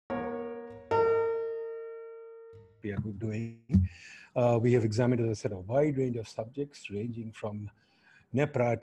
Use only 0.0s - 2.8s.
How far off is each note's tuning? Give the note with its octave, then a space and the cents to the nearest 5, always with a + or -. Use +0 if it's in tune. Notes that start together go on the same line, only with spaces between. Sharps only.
B3 -40 A#4 +0 C#5 -15
A#4 -40 D#5 +0